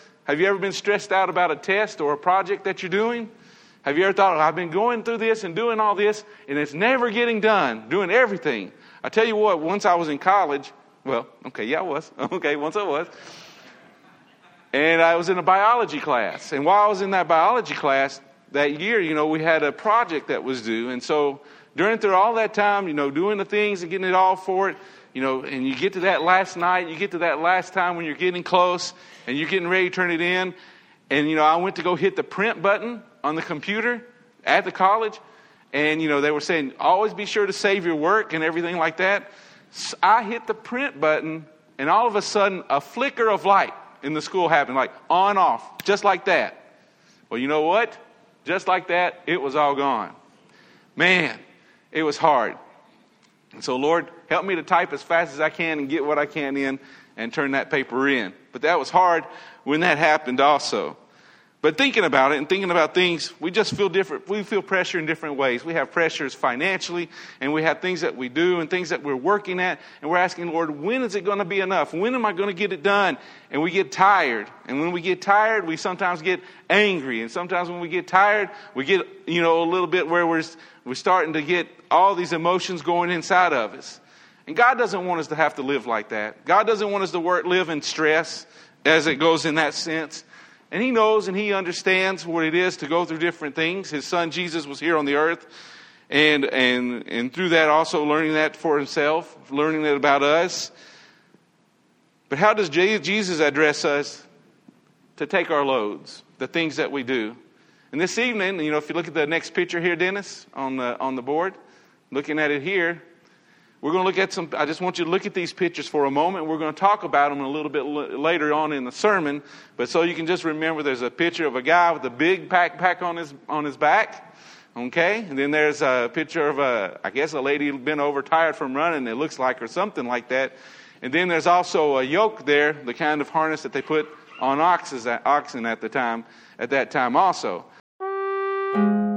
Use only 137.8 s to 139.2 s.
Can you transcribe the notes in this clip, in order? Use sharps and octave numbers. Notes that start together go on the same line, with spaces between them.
G4
F3 G#3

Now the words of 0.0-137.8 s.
have you ever been stressed out about a test or a project that you're doing? Have you ever thought, I've been going through this and doing all this, and it's never getting done, doing everything? I tell you what, once I was in college, well, okay, yeah, I was. Okay, once I was. And I was in a biology class. And while I was in that biology class that year, you know, we had a project that was due. And so during through all that time, you know, doing the things and getting it all for it, you know, and you get to that last night, you get to that last time when you're getting close and you're getting ready to turn it in. And, you know, I went to go hit the print button on the computer at the college. And, you know, they were saying, always be sure to save your work and everything like that. So I hit the print button, and all of a sudden, a flicker of light in the school happened, like on, off, just like that. Well, you know what? Just like that, it was all gone. Man, it was hard. So, Lord, help me to type as fast as I can and get what I can in and turn that paper in. But that was hard when that happened also. But thinking about it and thinking about things, we just feel different. We feel pressure in different ways. We have pressures financially, and we have things that we do and things that we're working at, and we're asking, Lord, when is it going to be enough? When am I going to get it done? And we get tired. And when we get tired, we sometimes get angry. And sometimes when we get tired, we get, you know, a little bit where we're, we're starting to get all these emotions going inside of us. And God doesn't want us to have to live like that. God doesn't want us to work, live in stress as it goes in that sense. And He knows and He understands what it is to go through different things. His Son Jesus was here on the earth. And, and, and through that, also learning that for Himself, learning that about us. But how does Jesus address us to take our loads, the things that we do? And this evening, you know, if you look at the next picture here, Dennis, on the, on the board, looking at it here, we're going to look at some, I just want you to look at these pictures for a moment. We're going to talk about them a little bit later on in the sermon. But so you can just remember there's a picture of a guy with a big backpack on his, on his back. Okay? And then there's a picture of a, I guess a lady been overtired from running, it looks like, or something like that. And then there's also a yoke there, the kind of harness that they put on oxes, oxen at the time, at that time also.